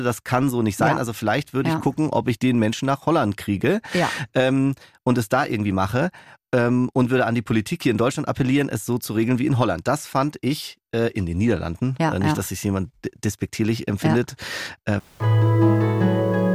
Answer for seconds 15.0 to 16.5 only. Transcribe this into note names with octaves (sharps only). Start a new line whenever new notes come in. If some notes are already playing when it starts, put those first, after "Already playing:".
A2 G#4 B4
E4
G#3 E4 G#4
F#4 A4
F#3 G#4 B4
G#4